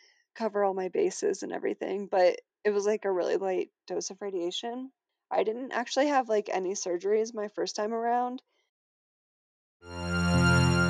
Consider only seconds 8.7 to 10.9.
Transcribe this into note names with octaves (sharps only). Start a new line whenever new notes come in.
F2 F6
C3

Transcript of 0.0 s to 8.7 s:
cover all my bases and everything. But it was like a really light dose of radiation. I didn't actually have like any surgeries my first time around.